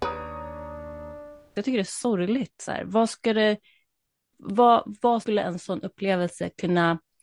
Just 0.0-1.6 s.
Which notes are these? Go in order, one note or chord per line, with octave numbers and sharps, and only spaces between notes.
D#2 D4 B4 C#5 A#5 D#6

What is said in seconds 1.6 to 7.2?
Jag tycker det är sorgligt. Så här. Vad, ska det, vad, vad skulle en sån upplevelse kunna